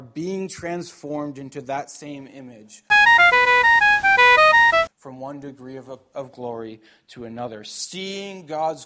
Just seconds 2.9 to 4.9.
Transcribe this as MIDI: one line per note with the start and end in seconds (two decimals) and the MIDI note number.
2.91 3.03 80
3.06 3.16 82
3.18 3.29 77
3.32 3.43 71
3.46 3.61 71
3.63 3.77 82
3.81 3.96 80
4.04 4.13 79
4.18 4.33 71
4.37 4.50 75
4.53 4.70 82
4.73 4.81 76